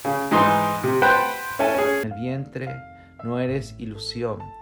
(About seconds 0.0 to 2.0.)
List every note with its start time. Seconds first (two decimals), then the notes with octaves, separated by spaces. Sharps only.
0.05 C#3
0.31 G#2 E3 D#4 C6
0.84 C3
1.02 B4 C5 F#5 G5 A5 B5
1.59 C#4 E4 A4 G#5
1.75 C#4 G#4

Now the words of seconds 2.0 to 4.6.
el vientre, no eres ilusión.